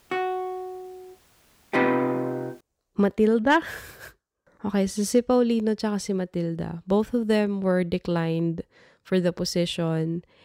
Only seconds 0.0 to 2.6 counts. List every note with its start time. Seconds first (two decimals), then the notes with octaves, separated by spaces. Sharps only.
0.11 F#4
1.73 C3 B3 D#4 F4 G4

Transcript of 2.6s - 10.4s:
Matilda. okay, so si Paulino tsaka si Matilda, both of them were declined for the position.